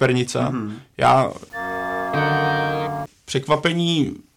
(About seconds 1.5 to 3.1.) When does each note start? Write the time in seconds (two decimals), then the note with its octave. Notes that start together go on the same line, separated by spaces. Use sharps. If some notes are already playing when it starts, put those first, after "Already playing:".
1.53 F#2 A#3 A6
2.14 D3 A#4 D#5 F#5 G6